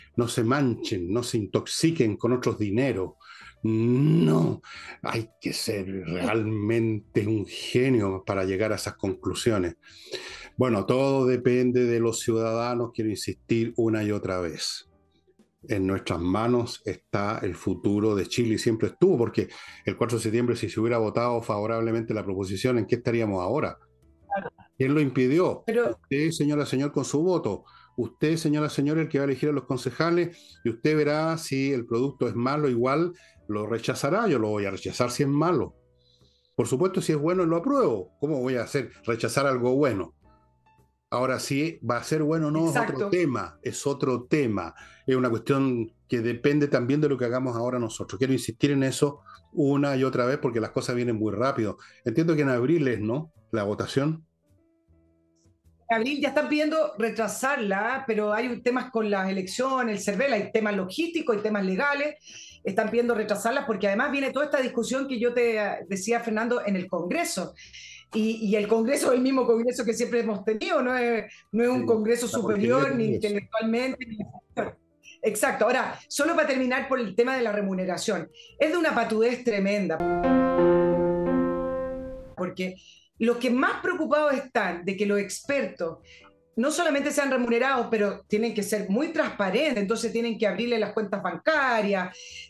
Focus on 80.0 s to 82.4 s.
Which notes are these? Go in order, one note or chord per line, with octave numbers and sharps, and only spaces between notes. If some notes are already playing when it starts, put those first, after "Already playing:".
Already playing: F3 F4
C4
F3
F3
C4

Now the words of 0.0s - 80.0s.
no se manchen, no se intoxiquen con otros dineros. No, hay que ser realmente un genio para llegar a esas conclusiones. Bueno, todo depende de los ciudadanos, quiero insistir una y otra vez. En nuestras manos está el futuro de Chile y siempre estuvo, porque el 4 de septiembre, si se hubiera votado favorablemente la proposición, ¿en qué estaríamos ahora? ¿Quién lo impidió? Pero... Usted, señora, señor, con su voto. Usted, señora, señor, el que va a elegir a los concejales, y usted verá si el producto es malo, igual lo rechazará. Yo lo voy a rechazar si es malo. Por supuesto, si es bueno, lo apruebo. ¿Cómo voy a hacer rechazar algo bueno? Ahora sí, va a ser bueno o no es otro tema, es otro tema. Es una cuestión que depende también de lo que hagamos ahora nosotros. Quiero insistir en eso una y otra vez porque las cosas vienen muy rápido. Entiendo que en abril es, ¿no? La votación abril ya están pidiendo retrasarla, pero hay temas con las elecciones, el CERVEL, hay temas logísticos, hay temas legales, están pidiendo retrasarla porque además viene toda esta discusión que yo te decía, Fernando, en el Congreso. Y, el Congreso es el mismo Congreso que siempre hemos tenido, no es, no es un Congreso superior ni intelectualmente. Ni... Exacto. Ahora, solo para terminar por el tema de la remuneración, es de una patudez tremenda